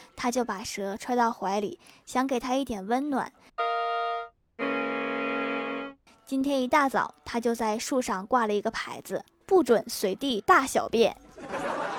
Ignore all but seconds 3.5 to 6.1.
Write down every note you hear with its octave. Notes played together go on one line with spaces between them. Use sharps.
A#4 D#5 F5
E3 G#3 A#3 C#4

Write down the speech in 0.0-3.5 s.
他就把蛇揣到怀里，想给他一点。温暖。